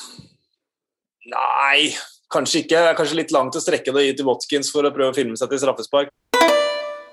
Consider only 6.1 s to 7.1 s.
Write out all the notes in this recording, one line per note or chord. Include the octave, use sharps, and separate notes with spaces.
B4
E4
D5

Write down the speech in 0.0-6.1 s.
Nei, kanskje ikke. Det er kanskje litt langt å strekke det i til Watkins for å prøve å filme seg til straffespark,